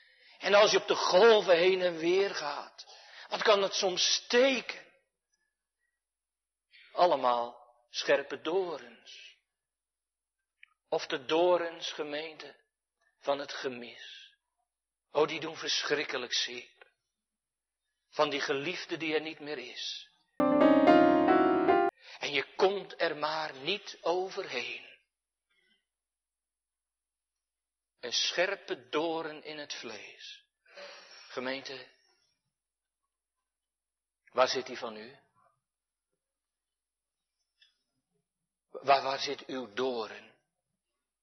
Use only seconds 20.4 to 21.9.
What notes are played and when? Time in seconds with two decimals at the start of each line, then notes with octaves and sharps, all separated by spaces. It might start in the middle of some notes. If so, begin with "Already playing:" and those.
Already playing: C4 D4
20.52 D4
20.61 C#4 D#4
20.87 D#4 F4
21.28 E4 F#4
21.68 F4 G4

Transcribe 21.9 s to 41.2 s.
En je komt er maar niet overheen. Een scherpe doren in het vlees. Gemeente, waar zit die van u? Waar, zit uw doren?